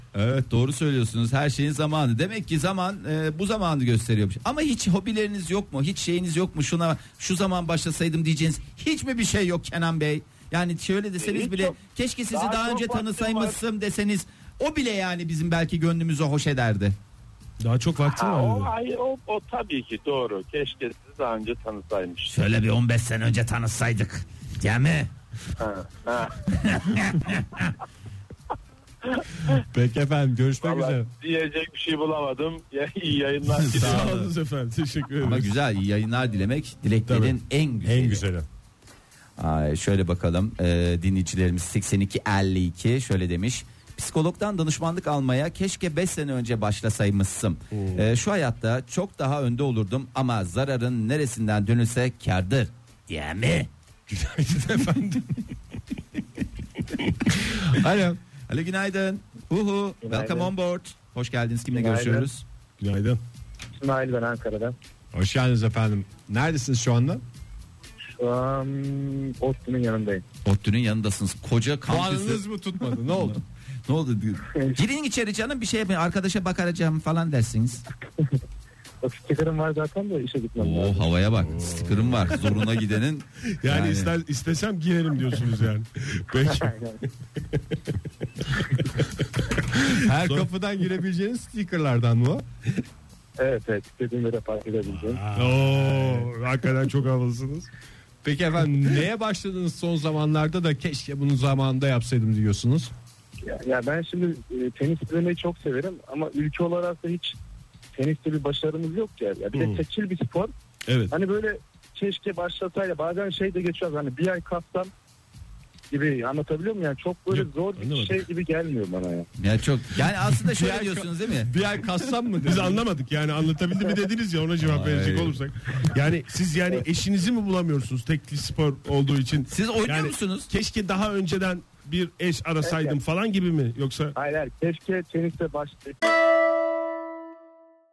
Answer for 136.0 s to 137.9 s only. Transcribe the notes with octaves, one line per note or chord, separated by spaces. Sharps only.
E4 D5 E5